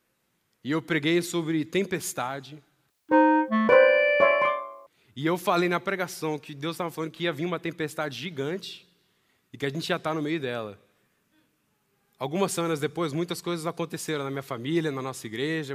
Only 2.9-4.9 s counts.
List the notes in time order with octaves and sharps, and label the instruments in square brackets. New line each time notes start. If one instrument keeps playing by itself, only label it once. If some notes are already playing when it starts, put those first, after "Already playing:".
[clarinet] D#4 [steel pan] C5
[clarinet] A3
[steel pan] B4 C5 [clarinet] D5
[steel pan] C#5 E5 C6
C6 D6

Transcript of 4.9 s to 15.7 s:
E eu falei na pregação que Deus estava falando que ia vir uma tempestade gigante e que a gente já está no meio dela. Algumas semanas depois, muitas coisas aconteceram na minha família, na nossa igreja.